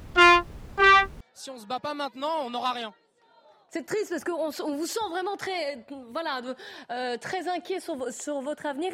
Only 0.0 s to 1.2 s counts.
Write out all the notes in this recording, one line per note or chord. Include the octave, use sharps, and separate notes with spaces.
F4
G4